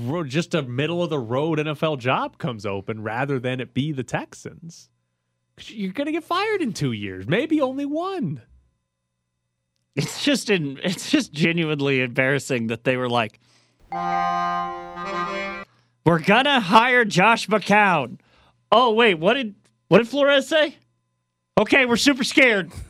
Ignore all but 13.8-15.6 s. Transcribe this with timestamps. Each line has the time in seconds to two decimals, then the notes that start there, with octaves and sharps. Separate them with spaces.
13.91 F3 G5
14.12 G5
14.96 F3
15.04 G3
15.12 F3
15.24 G3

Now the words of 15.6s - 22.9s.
"We're gonna hire Josh McCown." Oh wait, what did what did Flores say? Okay, we're super scared.